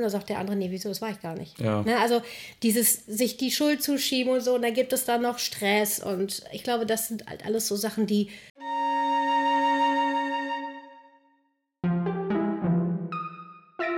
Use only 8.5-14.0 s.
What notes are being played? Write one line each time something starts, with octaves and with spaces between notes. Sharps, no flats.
C#4 A#5
F3
G4
G#3 E4
E3 F3 G3
D#6
F4 E5 E6 A6 A#6 D7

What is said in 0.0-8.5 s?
Da sagt der andere, nee, wieso, das war ich gar nicht. Ja. Ne, also dieses, sich die Schuld zuschieben und so, und dann gibt es dann noch Stress. Und ich glaube, das sind halt alles so Sachen, die